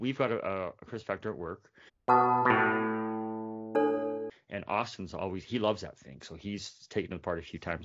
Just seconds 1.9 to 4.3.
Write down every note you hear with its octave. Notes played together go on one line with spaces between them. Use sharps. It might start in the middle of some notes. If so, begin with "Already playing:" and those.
B2 B4 F#5 A5
B2
A2
D4 A4 C#5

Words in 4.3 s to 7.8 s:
and Austin's always he loves that thing, so he's taken it apart a few times